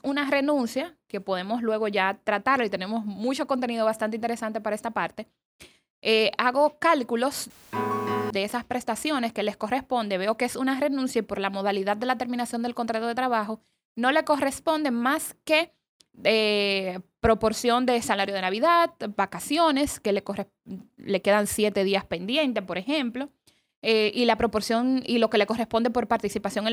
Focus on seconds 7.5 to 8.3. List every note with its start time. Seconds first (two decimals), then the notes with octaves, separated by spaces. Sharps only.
7.73 A2 G#3 B3 B5
7.91 C#6
8.07 A2 G#3 B3